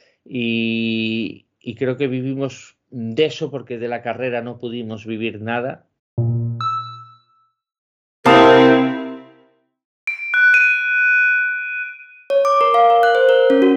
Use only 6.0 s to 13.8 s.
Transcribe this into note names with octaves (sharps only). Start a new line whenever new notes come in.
A#2
E6
C3 C4 E4 A#4 F5 A5 D#6
D7
F#6
D#7
C#5
D6
A#4
F5
A#4
F#6
C5
A#4
C#4
F#4